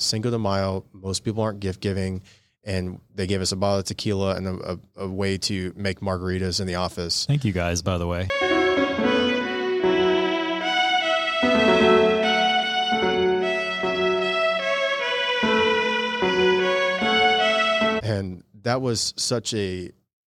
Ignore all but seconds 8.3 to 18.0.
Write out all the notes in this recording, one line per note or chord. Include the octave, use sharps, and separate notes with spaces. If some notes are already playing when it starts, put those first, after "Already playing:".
Already playing: C#5
F#4
E4
C#4
A3
B3 B4
F#4
F#3 E4
F#5
E5
B3
A3
F#3
A3
F#5
F#5
A3
F#3
E5
F#3 E5
E5
C#5
B4
A3
F#3 B4
C#5
A3 F#5
E5
A3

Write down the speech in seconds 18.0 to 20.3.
and that was such a